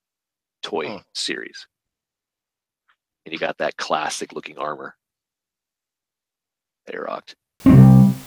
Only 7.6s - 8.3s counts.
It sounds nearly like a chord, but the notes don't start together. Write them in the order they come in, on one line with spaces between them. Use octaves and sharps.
C4 G3 C3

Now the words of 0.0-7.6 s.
toy huh. series. And you got that classic looking armor. They rocked